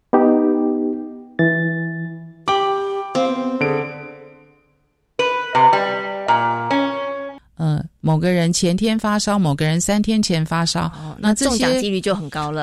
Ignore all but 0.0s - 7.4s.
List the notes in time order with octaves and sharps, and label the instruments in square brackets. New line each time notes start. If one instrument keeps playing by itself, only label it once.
[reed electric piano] B3 D#4 G4
E3 A6
[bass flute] G4 [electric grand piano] G5 D6 [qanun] B5
[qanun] C4 [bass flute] F5
[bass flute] B3
[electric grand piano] D3 D7 [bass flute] G#4
[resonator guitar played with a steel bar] B4
C3
G3
A#2
C#4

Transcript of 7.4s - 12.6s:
嗯，某个人前天发烧，某个人三天前发烧，那中奖几率就很高了。